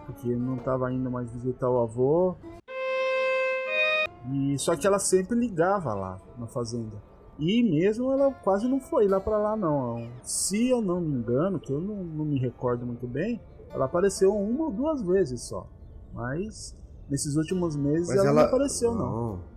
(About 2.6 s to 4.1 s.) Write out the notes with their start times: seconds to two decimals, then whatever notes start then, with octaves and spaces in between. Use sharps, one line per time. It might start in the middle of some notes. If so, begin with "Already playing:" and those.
2.73 C5
3.69 D#5